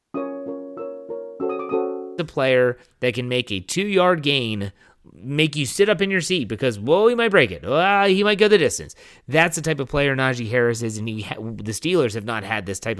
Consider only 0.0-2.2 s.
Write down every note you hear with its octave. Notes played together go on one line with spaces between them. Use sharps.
C#4 F4 A#4 C#5 D#6
C#4 F4 A#4 C#5
F4 A#4 C#5 E6
F4 A#4 C#5
C#4 F#4 A4 C5 E6
D#6
D6
C#4 F#4 A4 C5 D#6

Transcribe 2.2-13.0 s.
a player that can make a two yard gain make you sit up in your seat because whoa he might break it well, he might go the distance that's the type of player Najee Harris is and he ha- the Steelers have not had this type